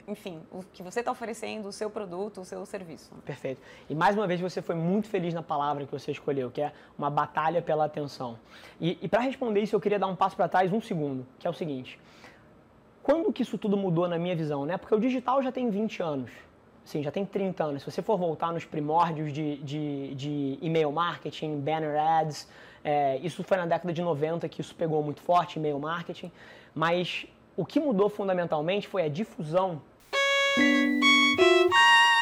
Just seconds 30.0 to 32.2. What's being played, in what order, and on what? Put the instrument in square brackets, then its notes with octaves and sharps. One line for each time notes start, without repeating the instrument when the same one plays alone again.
[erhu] C#5
[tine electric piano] B3 D4 B6
[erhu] C#6
[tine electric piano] F4 F#4 [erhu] E5
[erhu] A#5 [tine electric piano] C#6 G6